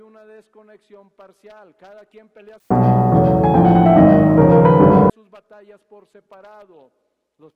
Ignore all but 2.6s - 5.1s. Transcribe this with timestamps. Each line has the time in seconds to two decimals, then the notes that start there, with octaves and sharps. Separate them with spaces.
2.70 B1 B2 G3 F#5
3.12 E2 C#3 F#3 A3
3.44 G#5
3.53 A#1 A2 F3 G5
3.65 F#5
3.75 F#5
3.86 E5
3.96 G#1 F#2 D#3 D#5
4.37 D#2 C#3 F3 A#4
4.52 A#4
4.65 B4
4.79 G#1 F#2 D3 G3